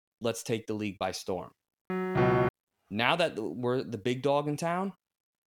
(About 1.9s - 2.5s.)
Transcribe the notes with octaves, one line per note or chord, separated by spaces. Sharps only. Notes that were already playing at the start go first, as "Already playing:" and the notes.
Already playing: F#3
C#2 B2 F#3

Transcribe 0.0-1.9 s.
Let's take the league by storm.